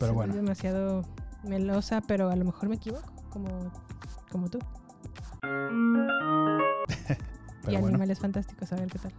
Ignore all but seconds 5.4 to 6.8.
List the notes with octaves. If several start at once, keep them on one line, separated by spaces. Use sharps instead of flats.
C#3 F5
A#3
C#4
F5
D#3 D#5
G#3
C#5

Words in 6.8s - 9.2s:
y bueno. Animales Fantásticos, a ver qué tal.